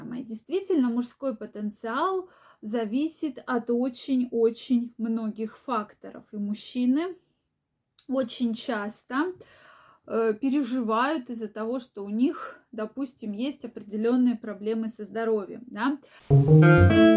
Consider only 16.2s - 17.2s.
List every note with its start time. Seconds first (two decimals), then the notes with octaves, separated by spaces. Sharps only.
16.31 C#3
16.48 D#3
16.62 F3
16.78 F#2
16.90 A3 E4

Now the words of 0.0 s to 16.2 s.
мои, действительно, мужской потенциал зависит от очень-очень многих факторов. И мужчины очень часто переживают из-за того, что у них, допустим, есть определенные проблемы со здоровьем, да.